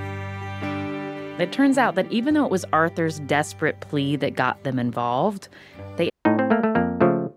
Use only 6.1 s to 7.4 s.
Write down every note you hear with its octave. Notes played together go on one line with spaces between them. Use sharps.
A2 D#4
C4
A3 A#3
A3
F2 A#3
C#3 F3 A3